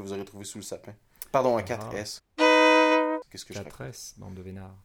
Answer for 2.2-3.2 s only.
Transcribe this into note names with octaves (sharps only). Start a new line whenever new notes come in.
D#4 B4